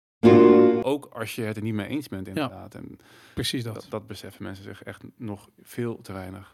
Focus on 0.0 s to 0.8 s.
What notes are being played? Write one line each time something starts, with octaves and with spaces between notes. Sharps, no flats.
A#3 D4 F4 F#4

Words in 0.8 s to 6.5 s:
Ook als je het er niet mee eens bent, inderdaad. En Precies dat. dat, dat beseffen mensen zich echt nog veel te weinig.